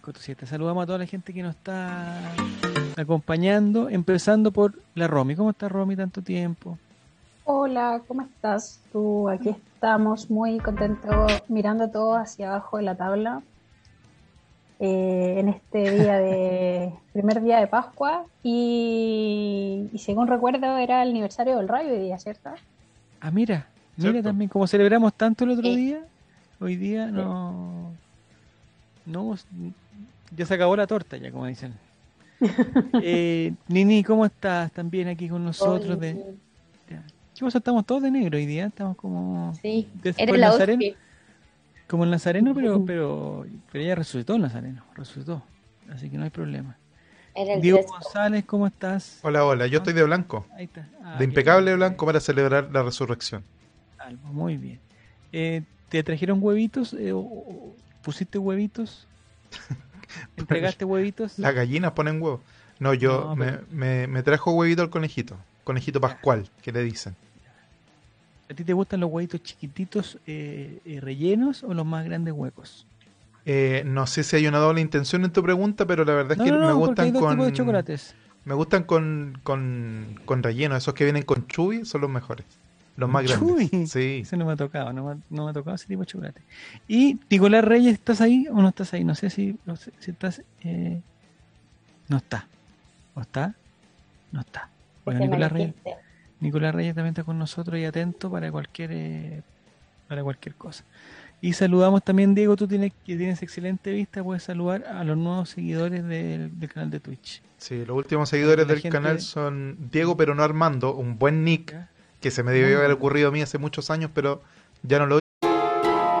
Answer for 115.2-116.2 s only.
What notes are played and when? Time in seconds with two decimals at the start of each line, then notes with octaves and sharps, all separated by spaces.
115.42 F4 G#4 A4 D5
115.83 F3 G#3 B5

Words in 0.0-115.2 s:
Coto 7. Saludamos a toda la gente que nos está acompañando, empezando por la Romy. ¿Cómo está Romy tanto tiempo? Hola, ¿cómo estás? Tú, aquí estamos muy contentos mirando todo hacia abajo de la tabla. Eh, en este día de primer día de Pascua y, y según recuerdo era el aniversario del Rayo hoy día, ¿cierto? Ah, mira, mira también, como celebramos tanto el otro día, hoy día no, no, ya se acabó la torta, ya como dicen. eh, Nini, ¿cómo estás? También aquí con nosotros. de, ¿Qué pasa? Estamos todos de negro hoy día, estamos como... Sí, eres la Nazareno, Como el Nazareno, pero, pero, pero ella resucitó el Nazareno, resucitó, así que no hay problema. Diego González, ¿cómo estás? Hola, hola, yo estoy de blanco. Ahí está. Ah, de impecable blanco para celebrar la resurrección. muy bien. Eh, ¿Te trajeron huevitos? Eh, ¿Pusiste huevitos? ¿Entregaste huevitos? Las gallinas ponen huevos. No, yo me, me, trajo huevito al conejito. Conejito pascual, que le dicen. ¿A ti te gustan los huevitos chiquititos eh, rellenos o los más grandes huecos? Eh, no sé si hay una doble intención en tu pregunta, pero la verdad es que me gustan con. chocolates. Me gustan con, con, con, relleno, esos que vienen con chubi son los mejores. Los más grandes. Sí. Ese no me ha tocado, no me, ha tocado ese tipo de chocolate. Y Nicolás Reyes, ¿estás ahí o no estás ahí? No sé si, si estás. Eh, no está. ¿O está? No está. Bueno, Nicolás Reyes, Nicolás Reyes también está con nosotros y atento para cualquier, eh, para cualquier cosa. Y saludamos también, Diego, tú tienes, que tienes excelente vista, puedes saludar a los nuevos seguidores del, canal de Twitch. Sí, los últimos seguidores del canal son Diego, pero no Armando, un buen nick, que se me debió haber ocurrido a mí hace muchos años, pero ya no lo